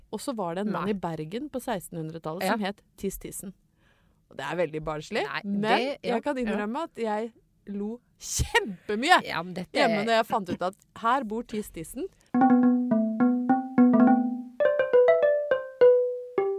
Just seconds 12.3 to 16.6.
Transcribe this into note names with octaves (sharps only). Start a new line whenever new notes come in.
B3
C4
B3
B3
A3
B3
C4
B3
A3
B3
C4
D5
C5
C5
B4
E5
D5
C5
B4
G4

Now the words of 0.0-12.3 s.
Og så var det en mann i Bergen på 1600-tallet Ja. som het Tiss Tissen. Og det er veldig barnslig, Nei, men det- ja, jeg kan innrømme at jeg lo kjempemye Ja, dette hjemme når jeg fant ut at her bor Tiss Tissen.